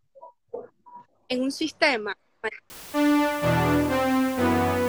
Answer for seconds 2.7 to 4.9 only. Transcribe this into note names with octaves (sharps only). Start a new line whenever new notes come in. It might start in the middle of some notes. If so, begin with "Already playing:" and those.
D4
E2 B2 D4
C4
F#2 E3 B3